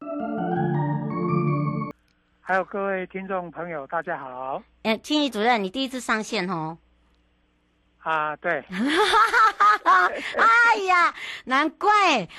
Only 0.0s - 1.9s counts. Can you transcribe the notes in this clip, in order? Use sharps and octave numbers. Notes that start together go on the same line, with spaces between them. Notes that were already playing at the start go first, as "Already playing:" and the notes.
D4 E5
A3 F5
F3 F#5
G5
D3 G#5
D4 A#5
A3
F3 C#6
D3 D6
D4 C#6
A3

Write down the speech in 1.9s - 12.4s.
还有各位听众朋友，大家好。哎，青怡主任，你第一次上线哦。啊，对。哎呀，难怪！